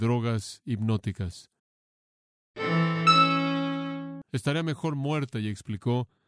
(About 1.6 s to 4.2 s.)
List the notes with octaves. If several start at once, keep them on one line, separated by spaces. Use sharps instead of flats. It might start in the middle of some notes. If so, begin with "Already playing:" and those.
E3 C4 A4
C#4 E6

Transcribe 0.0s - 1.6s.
drogas hipnóticas.